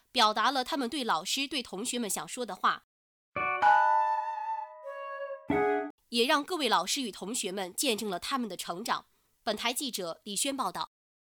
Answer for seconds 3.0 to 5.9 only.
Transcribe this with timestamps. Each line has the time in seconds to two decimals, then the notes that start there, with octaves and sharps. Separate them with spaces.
3.36 F#4 D5
3.62 D#5 G#5 A5 B5 F#6
4.84 C#5
5.50 D4 G#4 E5 F#5